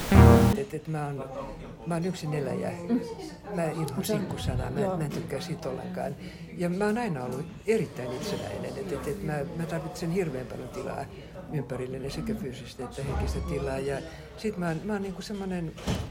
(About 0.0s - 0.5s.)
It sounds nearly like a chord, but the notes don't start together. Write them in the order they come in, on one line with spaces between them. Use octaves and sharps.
G3 E2 A#2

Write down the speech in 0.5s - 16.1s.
Et, et, et mä, oon, mä oon yksin eläjä. Mm. Mä inhoan sinkkusanaa, mä, mä en tykkää siitä ollenkaan. Ja mä oon aina ollut erittäin itsenäinen. Et, et, et mä, mä tarvitsen hirveän paljon tilaa ympärilleni sekä fyysistä että henkistä tilaa. Ja sit mä oon, mä oon niinku semmoinen